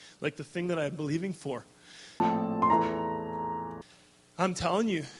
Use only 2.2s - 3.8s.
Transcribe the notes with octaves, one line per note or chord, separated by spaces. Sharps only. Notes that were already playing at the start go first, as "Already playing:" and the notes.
Already playing: A#1 A2 F3 A3 C4 A5
C6
E2 E3 A3 A#5